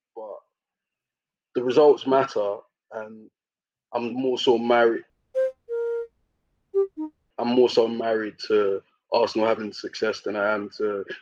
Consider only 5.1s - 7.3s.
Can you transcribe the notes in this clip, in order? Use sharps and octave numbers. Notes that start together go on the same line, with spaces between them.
C5
A#4
G4
D#4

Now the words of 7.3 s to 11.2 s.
I'm more so married to Arsenal having success than I am to